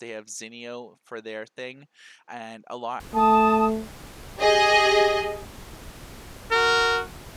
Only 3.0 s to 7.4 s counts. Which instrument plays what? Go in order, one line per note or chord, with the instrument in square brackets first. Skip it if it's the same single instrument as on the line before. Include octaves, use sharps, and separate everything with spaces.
[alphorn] A3 [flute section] A5 D#6
[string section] G4 G#4 D#5
[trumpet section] F#4 A#4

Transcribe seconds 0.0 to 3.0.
They have Zinio for their thing, and a lot.